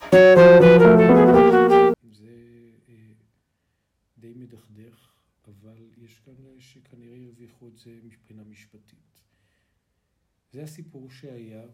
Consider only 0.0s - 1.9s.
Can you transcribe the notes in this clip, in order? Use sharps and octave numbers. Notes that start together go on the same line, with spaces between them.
F#3 C#5
F3 C5
F3 B4
A#4
A3
A4
B3
G#4
F#4
A#3 G4
F#4
G4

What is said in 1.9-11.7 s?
זה אה, די מדכדך, אבל יש כאלה שכנראה הרוויחו את זה מבחינה משפטית. זה הסיפור שהיה.